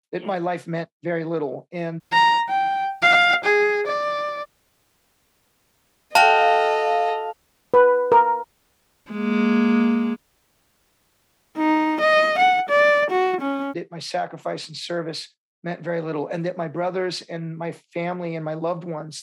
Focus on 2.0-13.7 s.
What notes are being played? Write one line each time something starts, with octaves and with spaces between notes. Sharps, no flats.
A#5
G5
F5
G#4
D5
F#4 A4 D#5 F5 G5 A5
B4
A#4
G#3 A#3
D#4
D#5
F#5
D5
F#4
C#4